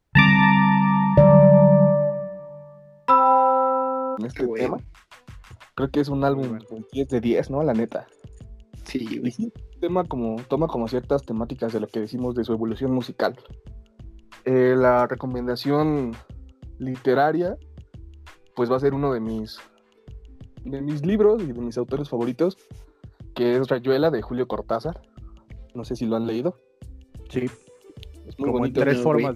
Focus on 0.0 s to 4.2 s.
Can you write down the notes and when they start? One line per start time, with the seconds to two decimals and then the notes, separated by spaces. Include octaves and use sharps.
0.15 D3 G3 C4 A5 A#5 D6
1.17 D3 F#3 G3 D5
3.08 C4 B5 E6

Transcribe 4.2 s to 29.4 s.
en este bueno. tema. Creo que es un álbum bueno. con 10 de 10, ¿no? La neta. Sí, güey. sí, tema como, toma como ciertas temáticas de lo que decimos de su evolución musical. Eh, la recomendación literaria, pues va a ser uno de mis, de mis libros y de mis autores favoritos, que es Rayuela de Julio Cortázar. No sé si lo han leído. Sí, Es muy como bonito. en tres formas